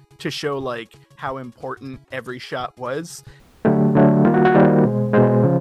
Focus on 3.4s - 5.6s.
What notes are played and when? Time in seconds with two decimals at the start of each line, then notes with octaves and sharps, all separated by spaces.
3.65 D3 F#3 A3 G4
3.95 D3 F#3 A3
4.25 D#3 G3 A#3 F4
4.34 F#4
4.45 F#4
4.54 D#3 G3 A#3 C5
4.84 B2 G#3
5.13 B2 G#3 C5
5.44 C#3 F3